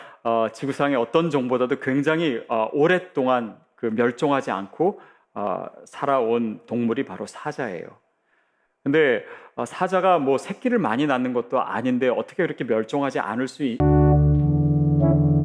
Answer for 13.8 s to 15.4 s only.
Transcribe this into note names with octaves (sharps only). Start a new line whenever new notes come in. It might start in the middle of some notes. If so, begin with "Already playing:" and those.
Already playing: D2 D3 D4 F#4
E2 D3
C#4 E4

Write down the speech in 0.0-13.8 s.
어, 지구상의 어떤 종보다도 굉장히 어, 오랫동안 그 멸종하지 않고 어, 살아온 동물이 바로 사자예요. 근데 어, 사자가 뭐 새끼를 많이 낳는 것도 아닌데 어떻게 그렇게 멸종하지 않을 수